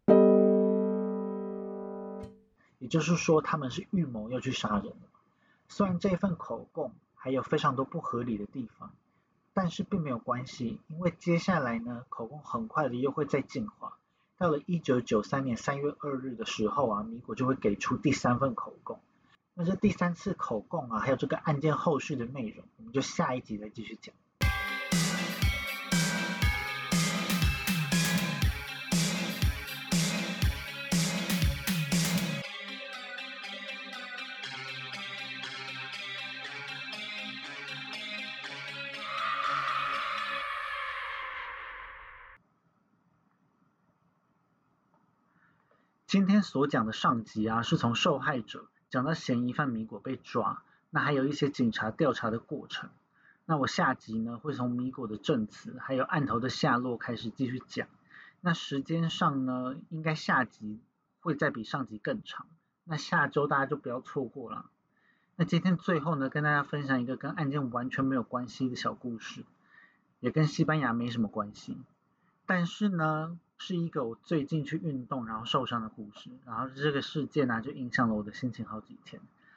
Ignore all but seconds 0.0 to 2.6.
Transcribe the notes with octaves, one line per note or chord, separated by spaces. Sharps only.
G3 B3 A4 D#5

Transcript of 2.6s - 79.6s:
也就是说他们是预谋要去杀人的。虽然这份口供还有非常多不合理的地方，但是并没有关系，因为接下来呢，口供很快的又会再进化。到了一九九三年三月二日的时候啊，米果就会给出第三份口供。那这第三次口供啊，还有这个案件后续的内容，我们就下一集再继续讲。今天所讲的上集啊，是从受害者讲到嫌疑犯米果被抓，那还有一些警察调查的过程。那我下集呢，会从米果的证词，还有案头的下落开始继续讲。那时间上呢，应该下集会再比上集更长。那下周大家就不要错过了。那今天最后呢，跟大家分享一个跟案件完全没有关系的小故事，也跟西班牙没什么关系，但是呢。是一个我最近去运动然后受伤的故事，然后这个事件呢就影响了我的心情好几天。